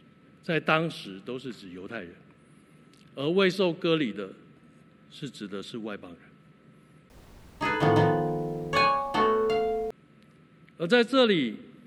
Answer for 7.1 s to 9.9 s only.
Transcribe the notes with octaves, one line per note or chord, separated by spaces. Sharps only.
D#4 G#4 A4 B4
A2 D#3 F3 B3
D#3 F3 B3
C#5 D5 F#5 G#5
A3 B3 F#4 A4
F5